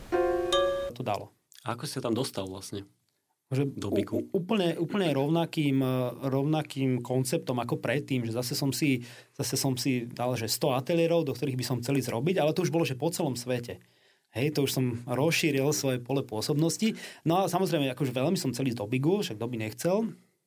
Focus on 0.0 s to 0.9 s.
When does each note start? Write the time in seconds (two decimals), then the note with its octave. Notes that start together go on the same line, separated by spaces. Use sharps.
0.12 F4 F#4 C5
0.53 C#5 D6 G7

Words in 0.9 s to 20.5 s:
to dalo. A ako si sa tam dostal vlastne? Že Do Bigu. úplne, úplne rovnakým, rovnakým konceptom ako predtým, že zase som si, zase som si dal, že 100 ateliérov, do ktorých by som chceli zrobiť, ale to už bolo, že po celom svete. Hej, to už som rozšíril svoje pole pôsobnosti. No a samozrejme, akože veľmi som chcel ísť do Bigu, však kto by nechcel.